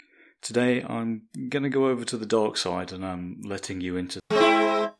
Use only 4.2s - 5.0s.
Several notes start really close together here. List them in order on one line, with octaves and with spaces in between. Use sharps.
G#3 C4 E4